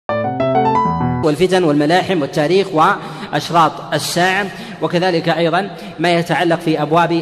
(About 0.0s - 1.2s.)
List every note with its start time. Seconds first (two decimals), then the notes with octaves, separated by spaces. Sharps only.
0.09 A2 D5
0.24 C3 F#5
0.40 C3 E5
0.55 A3 F#5
0.65 A5
0.70 A3 B5
0.85 E2
1.00 B2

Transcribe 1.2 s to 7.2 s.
والفتن والملاحم والتاريخ وأشراط الساعة وكذلك أيضا ما يتعلق في أبواب